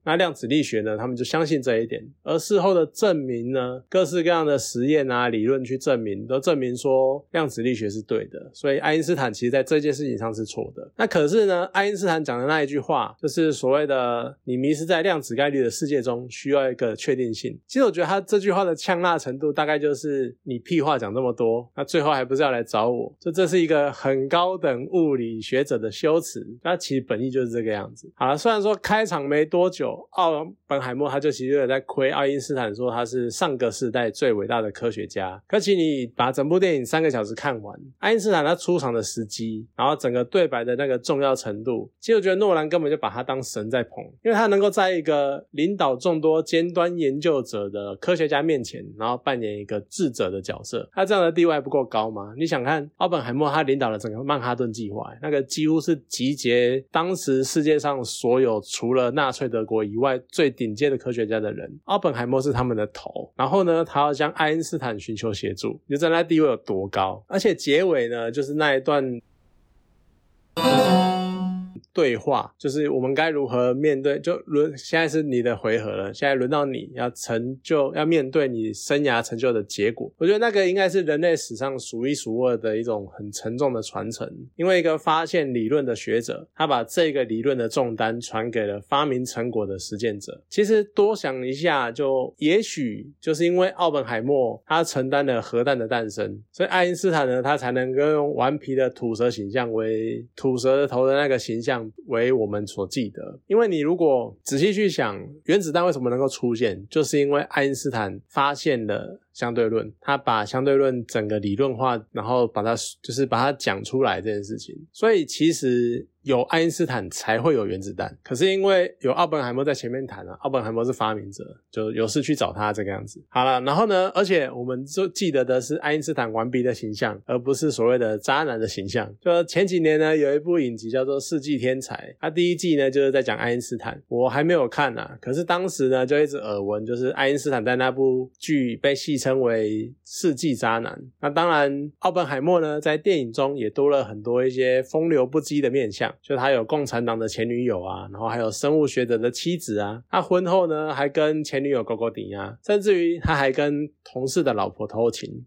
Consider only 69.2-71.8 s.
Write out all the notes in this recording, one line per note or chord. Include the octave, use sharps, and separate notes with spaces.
E3
C4
C#3
C4
F#3